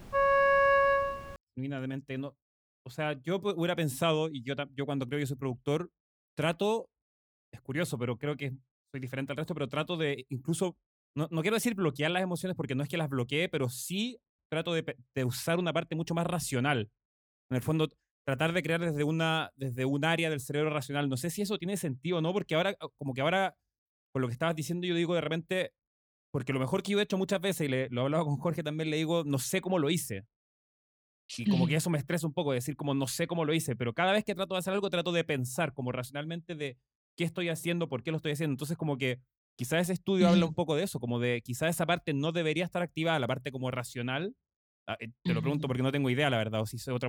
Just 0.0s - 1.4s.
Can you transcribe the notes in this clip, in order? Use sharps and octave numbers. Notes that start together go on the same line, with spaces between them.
C#5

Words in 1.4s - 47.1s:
genuinamente, no, o sea, yo hubiera pensado, y yo, yo cuando creo que soy productor, trato, es curioso, pero creo que soy diferente al resto, pero trato de incluso, no, no quiero decir bloquear las emociones porque no es que las bloquee, pero sí trato de, de, usar una parte mucho más racional. En el fondo, tratar de crear desde, una, desde un área del cerebro racional. No sé si eso tiene sentido o no, porque ahora, como que ahora, con lo que estabas diciendo, yo digo de repente, porque lo mejor que yo he hecho muchas veces, y le, lo he hablado con Jorge también, le digo, no sé cómo lo hice. Y como que eso me estresa un poco, decir como no sé cómo lo hice, pero cada vez que trato de hacer algo trato de pensar como racionalmente de qué estoy haciendo, por qué lo estoy haciendo. Entonces como que quizás ese estudio habla un poco de eso, como de quizás esa parte no debería estar activada, la parte como racional. Ah, eh, te lo pregunto porque no tengo idea, la verdad, o si es otra